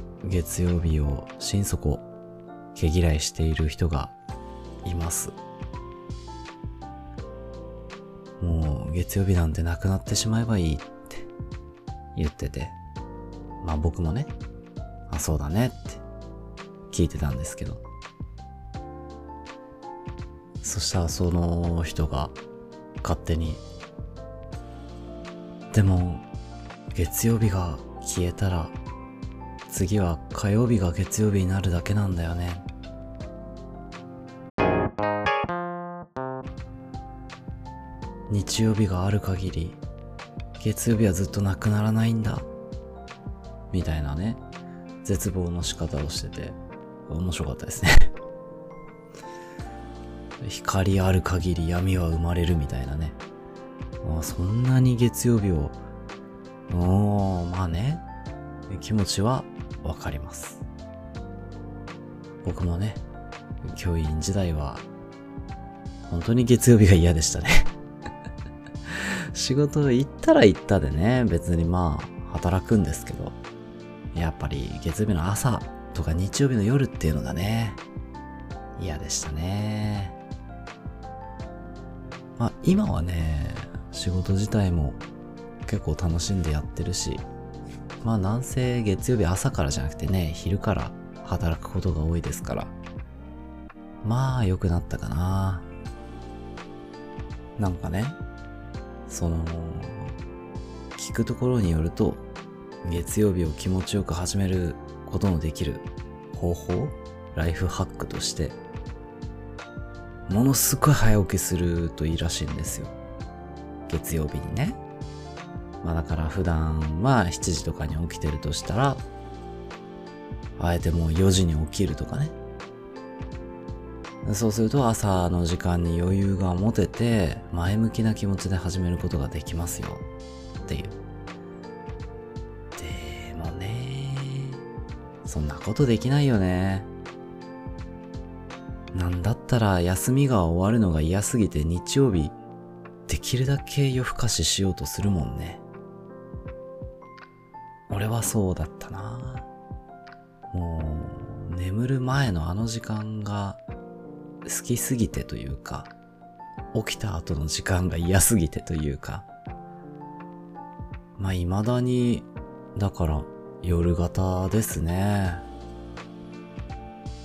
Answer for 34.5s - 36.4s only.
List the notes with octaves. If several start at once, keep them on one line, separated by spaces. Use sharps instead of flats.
A#1 F#2 D#3 G#4 G#5
G#2 D#4
G#4 A#4 C#5 D5 G#5
F3
C3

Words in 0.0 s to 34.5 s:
月曜日を心底毛嫌いしている人がいます。もう月曜日なんてなくなってしまえばいいって言ってて。まあ僕もね、あ、そうだねって聞いてたんですけど。そしたらその人が勝手に、でも月曜日が消えたら次は火曜日が月曜日になるだけなんだよね。